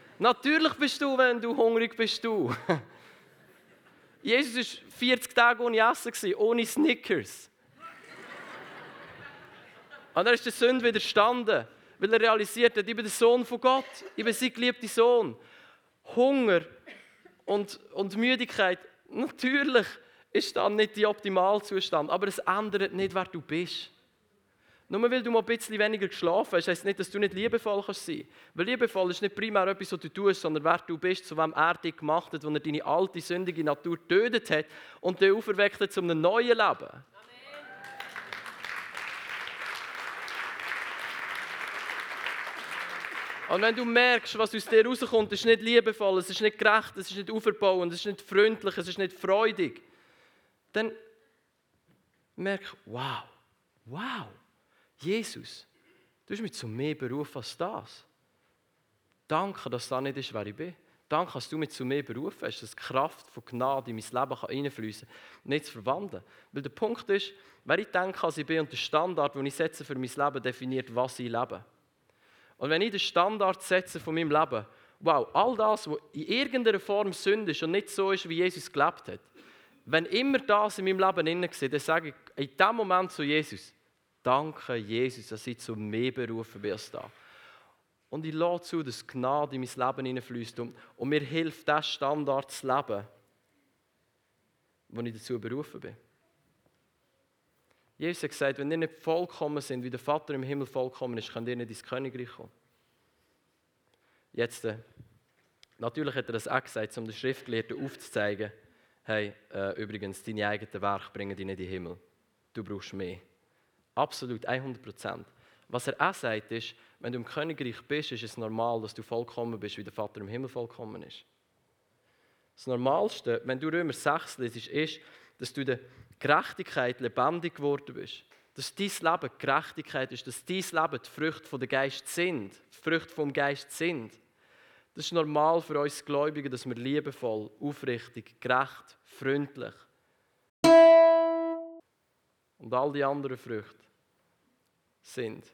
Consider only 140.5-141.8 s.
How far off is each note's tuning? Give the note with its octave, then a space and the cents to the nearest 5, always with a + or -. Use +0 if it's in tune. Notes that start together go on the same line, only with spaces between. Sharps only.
E4 +0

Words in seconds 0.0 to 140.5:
Natürlich bist du, wenn du hungrig bist, du. Jesus war 40 Tage ohne Essen, ohne Snickers. Und er ist der Sünde widerstanden, weil er realisiert hat, ich bin der Sohn von Gott, ich bin sein geliebter Sohn. Hunger und, und Müdigkeit, natürlich ist dann nicht der Optimalzustand, aber es ändert nicht, wer du bist. Nur weil du mal ein bisschen weniger geschlafen hast, heisst nicht, dass du nicht liebevoll sein kannst. Weil liebevoll ist nicht primär etwas, was du tust, sondern wer du bist, zu wem er dich gemacht hat, wo er deine alte, sündige Natur getötet hat und dich auferweckt hat zu einem neuen Leben. Und wenn du merkst, was aus dir rauskommt, es ist nicht liebevoll, es ist nicht gerecht, es ist nicht auferbauend, es ist nicht freundlich, es ist nicht freudig, dann merk, wow, wow, Jesus, du hast mich zu mehr berufen als das. Danke, dass das nicht ist, wer ich bin. Danke, dass du mich zu mehr berufen hast, dass die Kraft von Gnade in mein Leben reinfließen kann, nicht zu verwandeln. Weil der Punkt ist, wer ich denke, als ich bin und der Standard, den ich setze für mein Leben, definiert, was ich lebe. Und wenn ich den Standard setze von meinem Leben, wow, all das, was in irgendeiner Form Sünde ist und nicht so ist, wie Jesus gelebt hat, wenn immer das in meinem Leben inne war, dann sage ich in dem Moment zu Jesus, danke Jesus, dass ich zu mehr berufen bin als da. Und ich lasse zu, dass Gnade in mein Leben hineinfließt und, und mir hilft, diesen Standard zu leben, wo ich dazu berufen bin. Jesus hat gesagt, wenn ihr nicht vollkommen sind, wie der Vater im Himmel vollkommen ist, könnt ihr nicht ins Königreich kommen. Jetzt, äh, natürlich hat er das auch gesagt, um den Schriftgelehrten aufzuzeigen, hey, äh, übrigens, deine eigenen Werke bringen dich nicht in den Himmel. Du brauchst mehr. Absolut, 100 Prozent. Was er auch sagt, ist, wenn du im Königreich bist, ist es normal, dass du vollkommen bist, wie der Vater im Himmel vollkommen ist. Das Normalste, wenn du Römer 6 liest, ist, dass du den Gerechtigkeit lebendig geworden bist, dass dein Leben Gerechtigkeit ist, dass dein Leben die Früchte vom Geist sind, die Früchte vom Geist sind. Das ist normal für uns Gläubige, dass wir liebevoll, aufrichtig, gerecht, freundlich